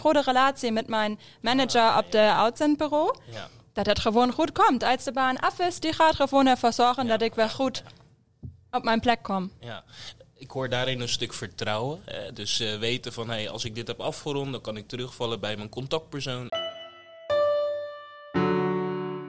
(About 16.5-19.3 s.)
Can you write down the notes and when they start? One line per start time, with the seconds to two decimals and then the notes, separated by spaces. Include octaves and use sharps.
16.52 E5 F#7
17.30 D5
18.34 D3 F#3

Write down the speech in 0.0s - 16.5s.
goede relatie met mijn manager ah, op de uitzendbureau, ja. dat het gewoon goed komt. Als de baan af is, die gaat gewoon ervoor zorgen dat ik weer goed op mijn plek kom. Ja ik hoor daarin een stuk vertrouwen. Hè. Dus uh, weten van hey, als ik dit heb afgerond, dan kan ik terugvallen bij mijn contactpersoon.